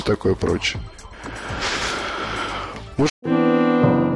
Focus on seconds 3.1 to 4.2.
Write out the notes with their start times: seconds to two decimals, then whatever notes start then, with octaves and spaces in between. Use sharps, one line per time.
3.25 E3 B3 C4 D4
3.82 F#1 E3